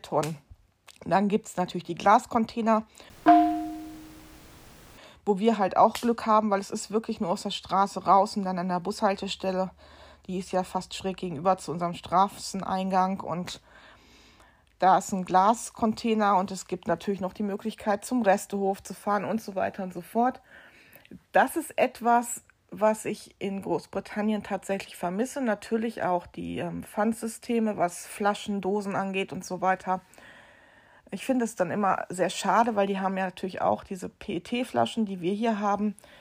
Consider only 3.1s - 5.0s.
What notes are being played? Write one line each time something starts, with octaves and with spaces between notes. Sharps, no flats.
D#4 F5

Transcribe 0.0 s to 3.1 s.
Tonnen. dann gibt es natürlich die Glascontainer,